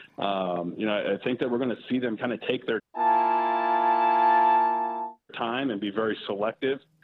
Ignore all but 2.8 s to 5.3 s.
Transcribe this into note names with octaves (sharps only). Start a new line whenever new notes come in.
A#3 E4 F4 G#5 A5